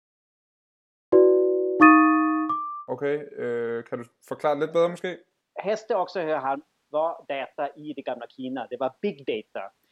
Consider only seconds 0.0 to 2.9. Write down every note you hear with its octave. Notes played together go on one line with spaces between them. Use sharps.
E4 F#4 B4 D5
D#4 F5 C#6 D#6 A6 D#7
D6